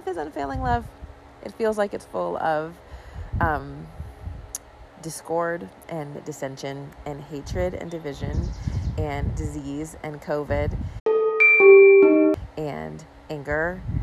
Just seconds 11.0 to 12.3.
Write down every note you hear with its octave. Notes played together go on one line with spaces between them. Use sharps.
A4
D7
G4
D#4